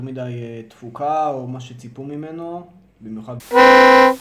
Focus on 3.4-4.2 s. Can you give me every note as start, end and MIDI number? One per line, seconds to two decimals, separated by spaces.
3.53 4.07 60
3.53 4.07 71